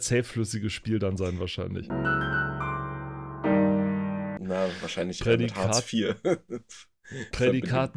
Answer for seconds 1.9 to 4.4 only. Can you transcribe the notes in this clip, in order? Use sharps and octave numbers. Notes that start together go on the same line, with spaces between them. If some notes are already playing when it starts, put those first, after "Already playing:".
Already playing: C#2 C#3 F#3 B3 E4 F6
E6 F#6
G6
E6 F#6
C6 D6
G2 D#3 G3 A#3 D#4